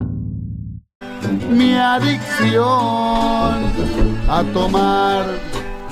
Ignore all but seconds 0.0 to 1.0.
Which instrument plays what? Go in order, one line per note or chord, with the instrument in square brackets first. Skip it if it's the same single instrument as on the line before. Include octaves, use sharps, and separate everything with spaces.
[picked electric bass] D1 A1 G2 B3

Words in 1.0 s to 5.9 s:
mi adicción a tomar